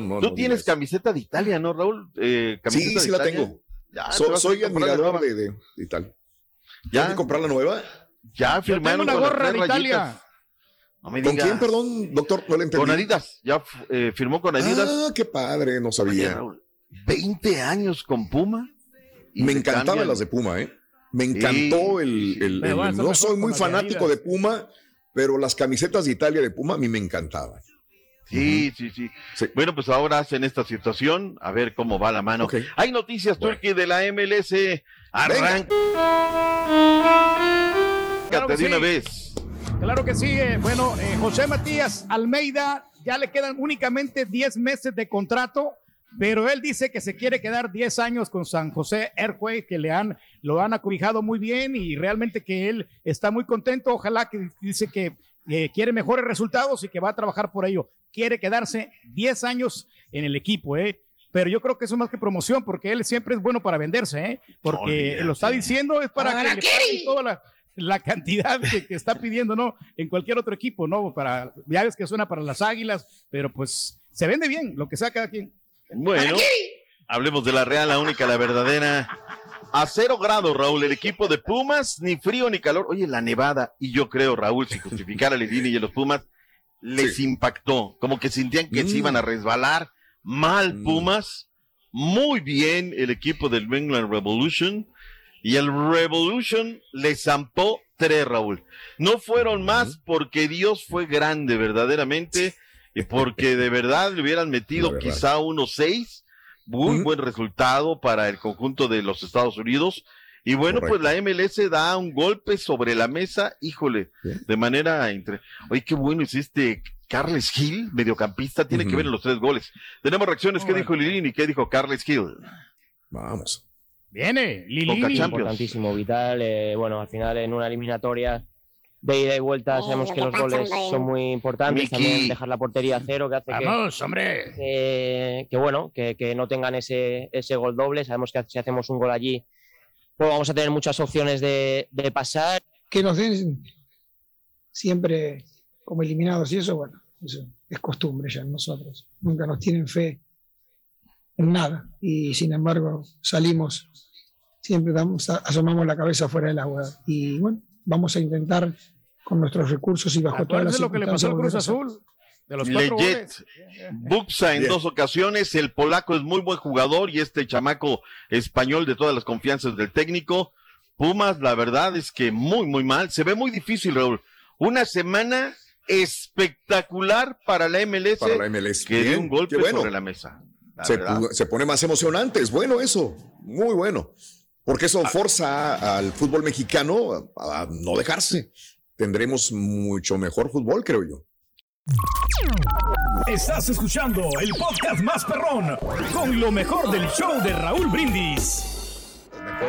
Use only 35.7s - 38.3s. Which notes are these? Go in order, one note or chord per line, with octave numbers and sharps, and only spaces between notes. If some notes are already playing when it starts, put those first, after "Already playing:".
Already playing: G#4
E4
E4
D#4
E4
F4
G4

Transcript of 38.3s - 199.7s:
claro de una vez. Claro que sí. eh, bueno, eh, José Matías Almeida ya le quedan únicamente 10 meses de contrato, pero él dice que se quiere quedar 10 años con San José Airway, que le han, lo han acobijado muy bien y realmente que él está muy contento. Ojalá que dice que eh, quiere mejores resultados y que va a trabajar por ello. Quiere quedarse 10 años en el equipo, ¿eh? Pero yo creo que eso es más que promoción, porque él siempre es bueno para venderse, ¿eh? Porque lo está diciendo, es para ¿Para que qué? le paguen toda la, la cantidad que, que está pidiendo, ¿no? En cualquier otro equipo, ¿no? Para, ya ves que suena para las águilas, pero pues se vende bien, lo que sea cada quien. Bueno, hablemos de la Real, la única, la verdadera. A cero grados, Raúl, el equipo de Pumas, ni frío ni calor. Oye, la nevada, y yo creo, Raúl, si justificara a Lilini y a los Pumas, les impactó. Como que sentían que se Mm. iban a resbalar. Mal Pumas, muy bien el equipo del New England Revolution. Y el Revolution le zampó tres, Raúl. No fueron más porque Dios fue grande, verdaderamente. Y porque de verdad le hubieran metido verdad. quizá unos seis. Muy buen resultado para el conjunto de los Estados Unidos. Y bueno, Correcto. pues la MLS da un golpe sobre la mesa, híjole, de manera entre. Oye, qué bueno es este Carles Gil, mediocampista, tiene que ver en los tres goles. Tenemos reacciones, ¿qué dijo Lilini? ¿Qué dijo Carles Gil? Vamos. Viene, Lilini. Champions. importantísimo, vital. eh, bueno, al final en una eliminatoria de ida y vuelta. Sabemos lo que que los goles son muy importantes. También dejar la portería a cero, que hace que- Vamos, hombre. que, que bueno, que, que no tengan ese, ese gol doble. Sabemos que si hacemos un gol allí, pues vamos a tener muchas opciones de, de pasar. que nos den siempre como eliminados y eso, bueno, eso es costumbre ya en nosotros. Nunca nos tienen fe en nada y sin embargo salimos, siempre damos, asomamos la cabeza fuera del agua y bueno, vamos a intentar con nuestros recursos y bajo todas las lo que le pasó al Cruz Azul. De los. Buxa en dos ocasiones, el polaco es muy buen jugador y este chamaco español de todas las confianzas del técnico. Pumas, la verdad es que muy, muy mal. Se ve muy difícil, Raúl. Una semana espectacular para la MLS. Para la MLS. Que dio un golpe bueno. sobre la mesa. Se, se pone más emocionante. Es bueno eso. Muy bueno. Porque eso Ah. forza al fútbol mexicano a, a no dejarse. Tendremos mucho mejor fútbol, creo yo. Estás escuchando el podcast más perrón con lo mejor del show de Raúl Brindis.